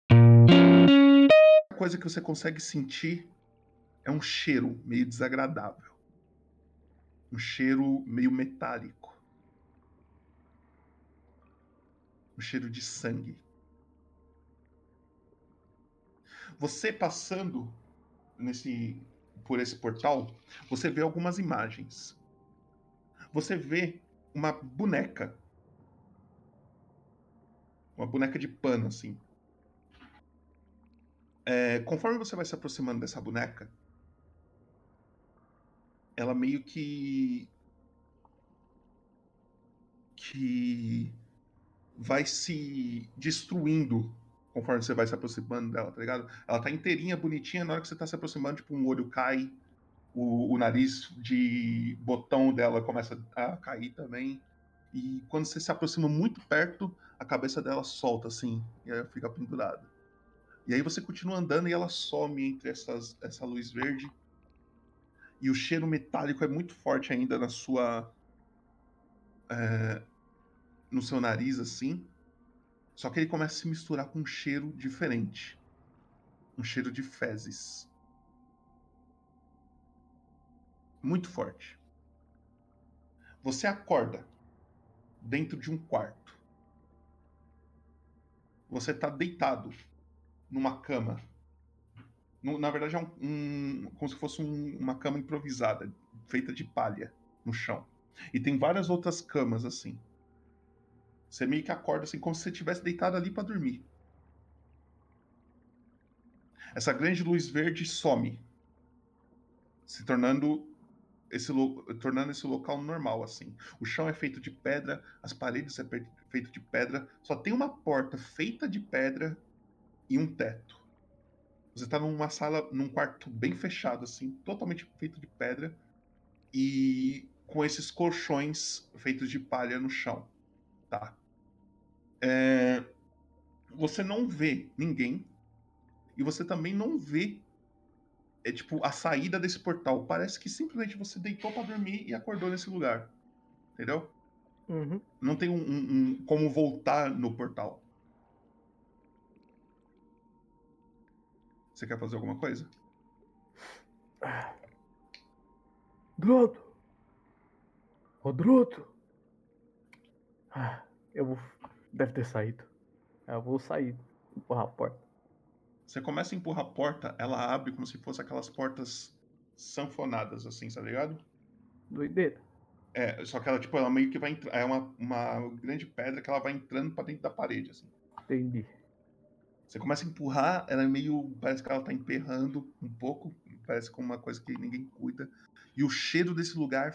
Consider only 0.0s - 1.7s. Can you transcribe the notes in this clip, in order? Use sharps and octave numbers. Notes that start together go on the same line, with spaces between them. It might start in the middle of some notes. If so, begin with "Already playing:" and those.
A#2
F3 C#4
C#4
D#5